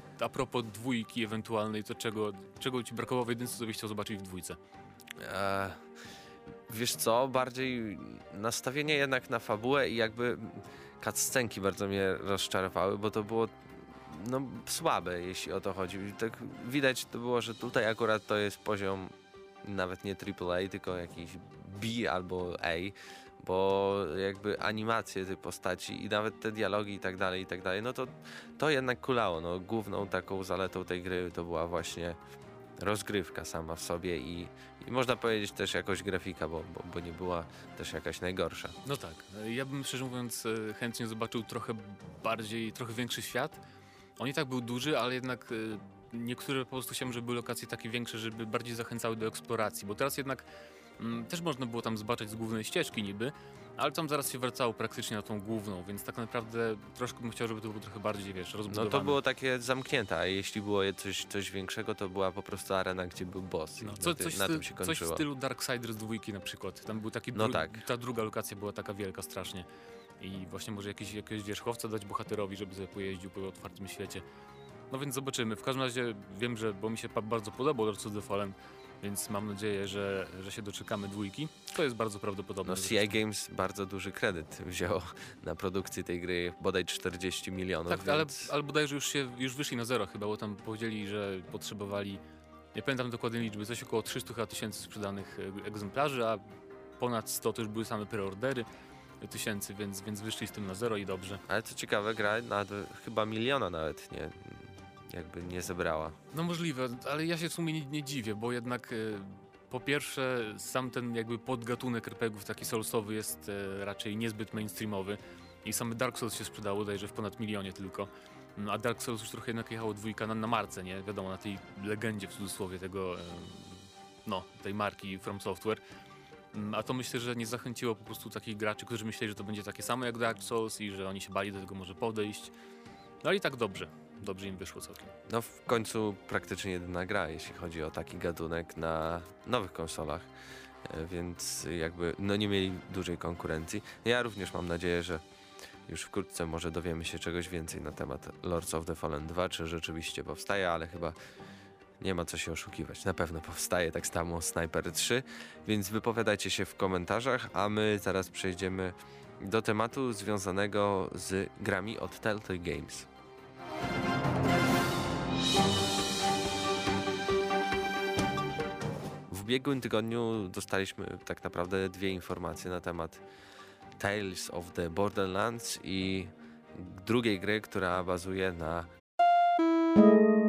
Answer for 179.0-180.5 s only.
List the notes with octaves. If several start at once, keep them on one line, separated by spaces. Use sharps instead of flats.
F5
E4
G#3 A3 D#5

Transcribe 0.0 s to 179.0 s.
a propos dwójki ewentualnej, to czego, czego ci brakowało w jedynce, co byś chciał zobaczyć w dwójce? E, wiesz co, bardziej nastawienie jednak na fabułę i jakby cutscenki bardzo mnie rozczarowały, bo to było no, słabe, jeśli o to chodzi. Tak widać to było, że tutaj akurat to jest poziom nawet nie AAA, tylko jakiś B albo A, bo jakby animacje tej postaci i nawet te dialogi i tak dalej, i tak dalej, no to to jednak kulało. No, główną taką zaletą tej gry to była właśnie rozgrywka sama w sobie i, i można powiedzieć też jakoś grafika, bo, bo, bo nie była też jakaś najgorsza. No tak, ja bym szczerze mówiąc e, chętnie zobaczył trochę bardziej, trochę większy świat. On i tak był duży, ale jednak e, niektóre po prostu chciałem, żeby były lokacje takie większe, żeby bardziej zachęcały do eksploracji, bo teraz jednak też można było tam zobaczyć z głównej ścieżki niby, ale tam zaraz się wracało praktycznie na tą główną, więc tak naprawdę troszkę bym chciał, żeby to było trochę bardziej, wiesz, No rozbudowane. to było takie zamknięte, a jeśli było coś, coś większego, to była po prostu arena, gdzie był boss. i No, na, co, ty, coś, na tym się coś w kończyło. stylu Darksiders dwójki na przykład. Tam był taki No tak. ta druga lokacja była taka wielka strasznie. I właśnie może jakiś, jakiegoś wierzchowca dać bohaterowi, żeby sobie pojeździł po otwartym świecie. No więc zobaczymy. W każdym razie wiem, że bo mi się bardzo podobał Lords of the Fallen, więc mam nadzieję, że, że się doczekamy dwójki. To jest bardzo prawdopodobne. No CI Games bardzo duży kredyt wzięło na produkcję tej gry, bodaj 40 milionów. Tak, ale, więc... ale bodajże już się już wyszli na zero chyba, bo tam powiedzieli, że potrzebowali, nie pamiętam dokładnej liczby, coś około 300 chyba tysięcy sprzedanych e, egzemplarzy, a ponad 100 to już były same preordery tysięcy, więc, więc wyszli z tym na zero i dobrze. Ale co ciekawe, gra nawet, chyba miliona nawet nie, jakby nie zebrała. No możliwe, ale ja się w sumie nie, nie dziwię, bo jednak e, po pierwsze sam ten jakby podgatunek RPGów taki soulsowy jest e, raczej niezbyt mainstreamowy i same Dark Souls się sprzedało bodajże w ponad milionie tylko. No, A Dark Souls już trochę jednak jechało dwójka na, na marce, nie? Wiadomo, na tej legendzie w cudzysłowie tego, e, no, tej marki From Software. Mm, A to myślę, że nie zachęciło po prostu takich graczy, którzy myśleli, że to będzie takie samo jak Dark Souls i że oni się bali do tego może podejść. No i tak dobrze. Dobrze im wyszło całkiem. No w końcu praktycznie jedyna gra, jeśli chodzi o taki gatunek na nowych konsolach. e, więc jakby no nie mieli dużej konkurencji. Ja również mam nadzieję, że już wkrótce może dowiemy się czegoś więcej na temat Lords of the Fallen 2, czy rzeczywiście powstaje, ale chyba nie ma co się oszukiwać. Na pewno powstaje tak samo Sniper 3, więc wypowiadajcie się w komentarzach, a my zaraz przejdziemy do tematu związanego z grami od Telltale Games. W ubiegłym tygodniu dostaliśmy tak naprawdę dwie informacje na temat Tales of the Borderlands i drugiej gry, która bazuje na